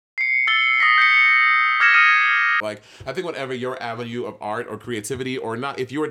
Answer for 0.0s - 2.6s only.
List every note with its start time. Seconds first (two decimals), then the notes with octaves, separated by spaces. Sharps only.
0.18 C7 C#7
0.47 E6 A6 C#7 G7
0.80 D#6 A#6 B6
0.98 G6 C#7
1.80 D6 F6 G#6 A#6 C#7 E7
1.94 D#6 F6 A#6 D#7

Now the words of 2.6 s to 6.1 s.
Like I think whatever your avenue of art or creativity or not, if you're a